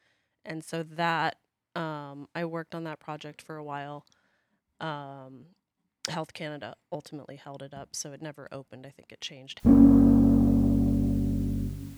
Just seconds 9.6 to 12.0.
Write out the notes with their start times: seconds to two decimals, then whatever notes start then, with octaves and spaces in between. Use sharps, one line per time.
9.65 G1 A#3 C4 C#4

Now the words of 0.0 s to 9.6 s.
And so that um, i worked on that project for a while. Um, health canada ultimately held it up so it never opened. I think it changed